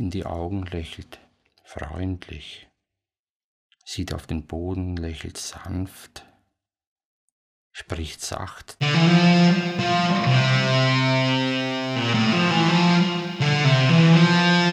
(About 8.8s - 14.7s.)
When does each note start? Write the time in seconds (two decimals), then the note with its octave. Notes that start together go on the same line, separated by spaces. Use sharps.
8.81 D3
8.94 E3
9.07 F3
9.79 F3
10.27 C3
11.96 A#2
12.14 A2
12.32 F3
12.51 E3
12.68 F3
13.41 D3
13.65 C3
13.89 E3
14.13 F3